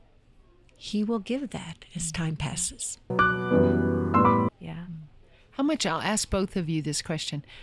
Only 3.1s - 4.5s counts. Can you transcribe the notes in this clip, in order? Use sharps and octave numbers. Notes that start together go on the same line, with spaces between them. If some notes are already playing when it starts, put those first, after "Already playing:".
Already playing: B2 F#3 B3
D6 F#6
F#2 E3 G3 B3
A2 G3 B3 C6 E6
B5 D6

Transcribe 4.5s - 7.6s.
Yeah. How much, I'll ask both of you this question.